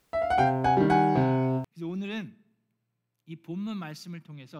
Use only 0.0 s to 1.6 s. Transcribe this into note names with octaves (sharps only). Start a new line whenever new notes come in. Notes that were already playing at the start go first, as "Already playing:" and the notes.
E5
F5
F#5
C3 F5 G5
F#5 G#5
D#3 G3
F#5 G#5
C3